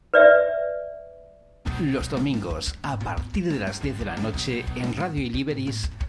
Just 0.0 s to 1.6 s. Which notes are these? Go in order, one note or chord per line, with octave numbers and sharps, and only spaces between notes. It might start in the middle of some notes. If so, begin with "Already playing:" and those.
B4 D5 E5